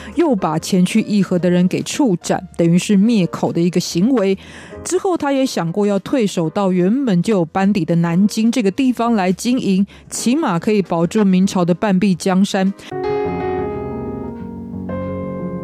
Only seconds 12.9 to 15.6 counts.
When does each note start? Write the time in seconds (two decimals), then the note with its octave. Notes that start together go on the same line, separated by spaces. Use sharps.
12.91 C#3 F#4
13.04 C#3 G#4
13.16 F#4
13.24 F2 G#4
13.40 F2 F#4
13.58 C#2 G#4
13.74 C3
13.91 A#3
14.07 C3
14.23 A#3
14.40 F#2
14.57 A#3
14.73 F#2
14.89 F#1 C5
15.06 C#3
15.22 F#1
15.39 F3